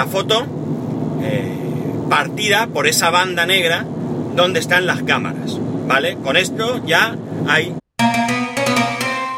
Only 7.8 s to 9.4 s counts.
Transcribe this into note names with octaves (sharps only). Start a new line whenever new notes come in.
A#3
A#3
B3
C#4
B3
A#3
C4